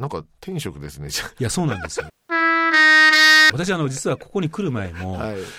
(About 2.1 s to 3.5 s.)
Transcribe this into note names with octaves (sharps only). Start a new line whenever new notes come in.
E4
D#4
D#4